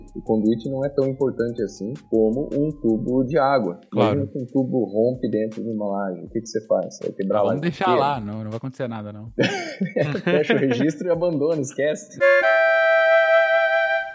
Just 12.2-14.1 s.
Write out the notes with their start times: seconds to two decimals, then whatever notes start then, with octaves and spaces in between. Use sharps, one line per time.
12.21 F4 C#5
12.43 E5 G5